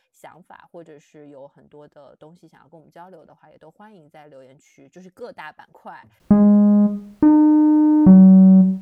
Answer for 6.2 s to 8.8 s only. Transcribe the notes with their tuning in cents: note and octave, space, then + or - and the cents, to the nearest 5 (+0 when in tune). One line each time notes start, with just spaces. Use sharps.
G#3 -10
D#4 -40
F#3 +40